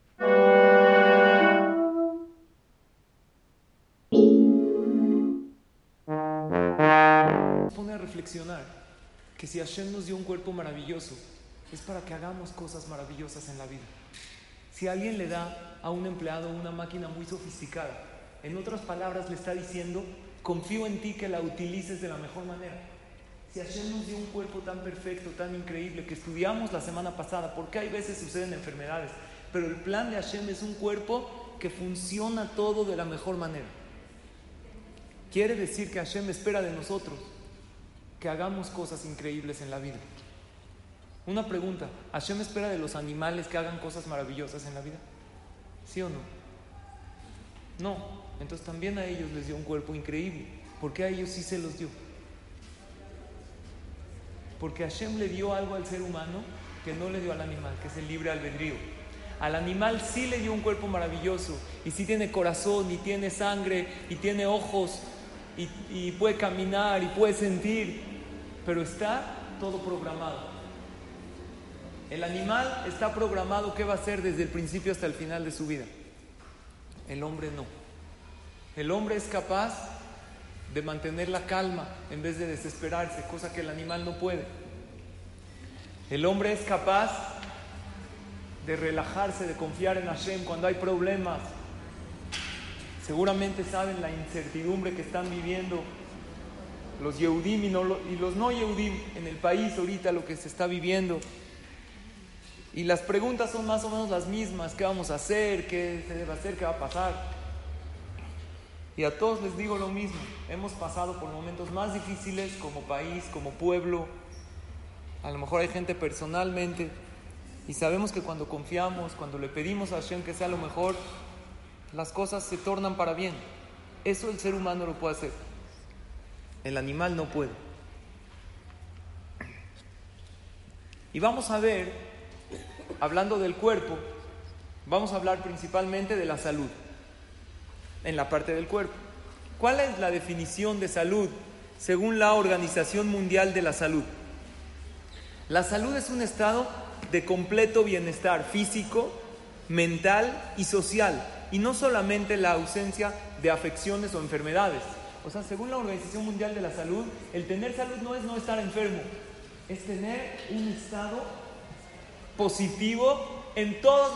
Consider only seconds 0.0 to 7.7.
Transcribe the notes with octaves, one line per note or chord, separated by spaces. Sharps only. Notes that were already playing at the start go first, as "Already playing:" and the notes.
G3 G#3 A#3 F#4 B4
E4
A3 A#3 C#4 F4 G#4
D#3
F2
D#3
G1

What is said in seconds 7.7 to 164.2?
pone a reflexionar que si Hashem nos dio un cuerpo maravilloso, es para que hagamos cosas maravillosas en la vida. Si alguien le da a un empleado una máquina muy sofisticada, en otras palabras le está diciendo, confío en ti que la utilices de la mejor manera. Si Hashem nos dio un cuerpo tan perfecto, tan increíble, que estudiamos la semana pasada, porque hay veces suceden enfermedades, pero el plan de Hashem es un cuerpo que funciona todo de la mejor manera. Quiere decir que Hashem espera de nosotros que hagamos cosas increíbles en la vida. Una pregunta, ¿Hashem espera de los animales que hagan cosas maravillosas en la vida? ¿Sí o no? No, entonces también a ellos les dio un cuerpo increíble. ¿Por qué a ellos sí se los dio? Porque Hashem le dio algo al ser humano que no le dio al animal, que es el libre albedrío. Al animal sí le dio un cuerpo maravilloso y sí tiene corazón y tiene sangre y tiene ojos y, y puede caminar y puede sentir, pero está todo programado. El animal está programado qué va a hacer desde el principio hasta el final de su vida. El hombre no. El hombre es capaz de mantener la calma en vez de desesperarse, cosa que el animal no puede. El hombre es capaz de relajarse, de confiar en Hashem cuando hay problemas. Seguramente saben la incertidumbre que están viviendo los Yehudim y, los no Yehudim en el país ahorita, lo que se está viviendo. Y las preguntas son más o menos las mismas, ¿qué vamos a hacer? ¿Qué se debe hacer? ¿Qué va a pasar? Y a todos les digo lo mismo, hemos pasado por momentos más difíciles como país, como pueblo. A lo mejor hay gente personalmente y sabemos que cuando confiamos, cuando le pedimos a Hashem que sea lo mejor, las cosas se tornan para bien. Eso el ser humano lo puede hacer. El animal no puede. Y vamos a ver, hablando del cuerpo, vamos a hablar principalmente de la salud en la parte del cuerpo. ¿Cuál es la definición de salud según la Organización Mundial de la Salud? La salud es un estado de completo bienestar físico, mental y social, y no solamente la ausencia de afecciones o enfermedades. O sea, según la Organización Mundial de la Salud, el tener salud no es no estar enfermo, es tener un estado positivo en todos